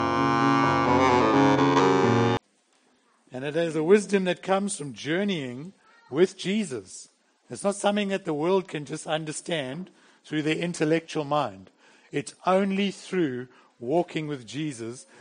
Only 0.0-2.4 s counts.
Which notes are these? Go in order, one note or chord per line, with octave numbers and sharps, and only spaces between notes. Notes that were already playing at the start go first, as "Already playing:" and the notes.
Already playing: F#1 A#2
C#3
C#3
F#1
F#1 B2
C3
F#1 B2
A2
G#2 C#3
F2 C#3
F2
F#2 G3
A#2